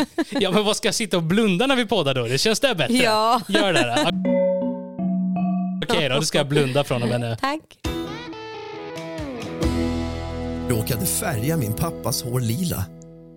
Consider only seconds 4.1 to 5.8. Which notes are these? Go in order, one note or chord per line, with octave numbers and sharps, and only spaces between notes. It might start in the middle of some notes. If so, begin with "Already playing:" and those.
Already playing: F#3
B3 C#5
B3
F#3
F#3 F5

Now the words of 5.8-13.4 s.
Okej då, då ska jag blunda från och med nu. Tack. råkade färga min pappas hår lila.